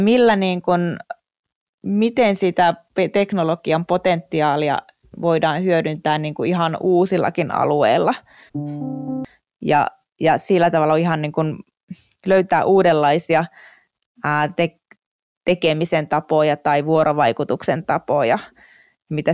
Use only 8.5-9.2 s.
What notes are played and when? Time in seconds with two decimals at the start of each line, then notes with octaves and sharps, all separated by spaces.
8.54 D3
8.81 C4
9.07 C4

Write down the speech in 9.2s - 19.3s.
Ja, ja sillä tavalla ihan niin kuin löytää uudenlaisia ää, te- tekemisen tapoja tai vuorovaikutuksen tapoja, mitä